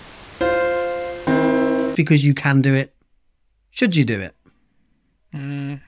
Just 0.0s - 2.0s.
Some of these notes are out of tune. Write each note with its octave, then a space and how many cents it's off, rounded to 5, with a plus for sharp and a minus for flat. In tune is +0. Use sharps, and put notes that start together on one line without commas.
F4 +0 C5 -10
D#3 +40 C4 +10 E4 +0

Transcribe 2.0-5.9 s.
because you can do it, should you do it? Mm,